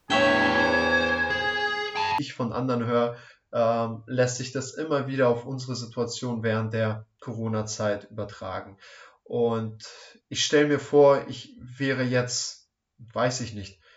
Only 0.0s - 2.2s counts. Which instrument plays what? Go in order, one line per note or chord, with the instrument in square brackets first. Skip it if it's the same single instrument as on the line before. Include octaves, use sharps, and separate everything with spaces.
[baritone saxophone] E2 [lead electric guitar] A2 D4 [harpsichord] C#5 E5 G5 [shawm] G#5
[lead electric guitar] C5
G#4
G5 A5